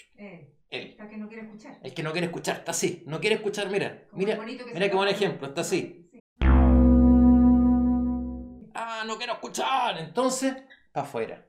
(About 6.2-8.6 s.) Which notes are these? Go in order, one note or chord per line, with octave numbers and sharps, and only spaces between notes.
C2 B3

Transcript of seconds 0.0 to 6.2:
Eh. El que no quiere escuchar. El que no quiere escuchar, está así. No quiere escuchar, mira. mira, mira qué buen ejemplo, está así.